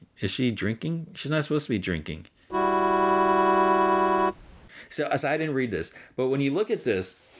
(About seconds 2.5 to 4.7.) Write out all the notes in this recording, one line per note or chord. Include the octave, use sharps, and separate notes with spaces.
G3 E4 F#4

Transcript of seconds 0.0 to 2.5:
Is she drinking? She's not supposed to be drinking.